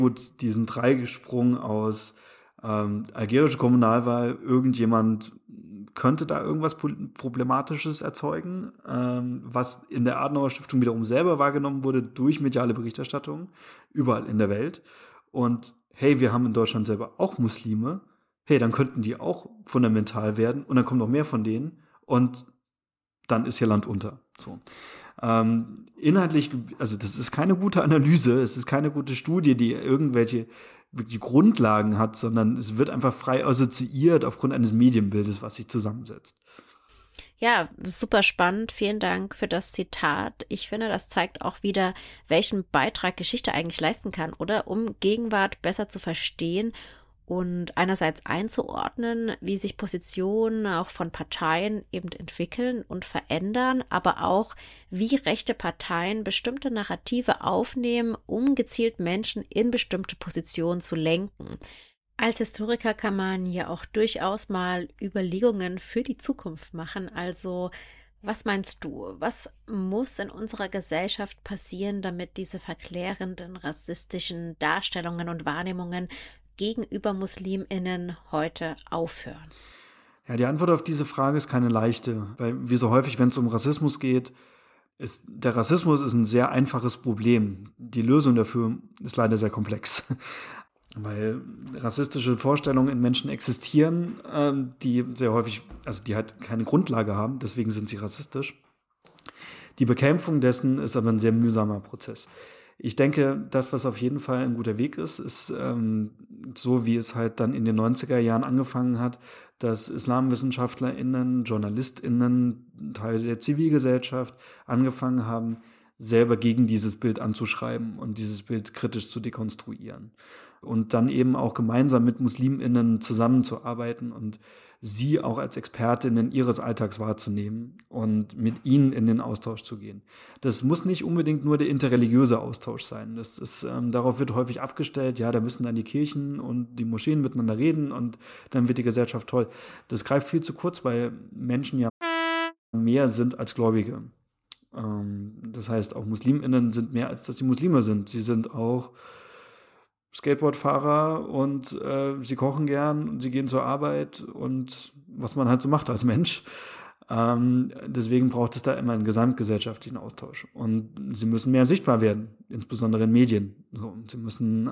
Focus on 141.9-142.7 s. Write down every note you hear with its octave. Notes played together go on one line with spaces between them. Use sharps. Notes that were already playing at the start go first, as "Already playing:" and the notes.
E4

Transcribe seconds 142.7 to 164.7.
mehr sind als Gläubige. Ähm, das heißt, auch MuslimInnen sind mehr als dass sie Muslime sind. Sie sind auch Skateboardfahrer und äh, sie kochen gern und sie gehen zur Arbeit und was man halt so macht als Mensch. Ähm, deswegen braucht es da immer einen gesamtgesellschaftlichen Austausch. Und sie müssen mehr sichtbar werden, insbesondere in Medien. So, sie müssen